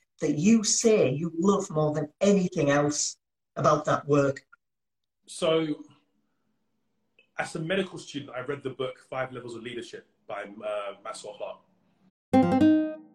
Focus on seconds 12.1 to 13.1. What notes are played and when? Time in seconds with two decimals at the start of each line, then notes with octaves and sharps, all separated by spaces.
12.33 C4
12.42 F3
12.52 C4
12.61 D#4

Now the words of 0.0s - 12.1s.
that you say you love more than anything else about that work? So, as a medical student, I read the book Five Levels of Leadership by uh, Maxwell